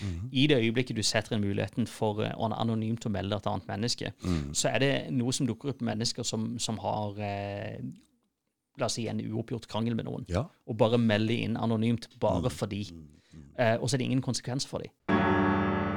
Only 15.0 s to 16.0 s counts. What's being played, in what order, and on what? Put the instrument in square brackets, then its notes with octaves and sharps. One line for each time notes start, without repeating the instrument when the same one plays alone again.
[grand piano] E1 G2 F#3 A3 G#6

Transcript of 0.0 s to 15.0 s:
I det øyeblikket du setter inn muligheten for eh, å anonymt å melde et annet menneske, så er det noe som dukker opp mennesker som, som har eh, La oss si en uoppgjort krangel med noen, Ja. og bare melde inn anonymt bare fordi. Uh, og så er det ingen konsekvens for dem.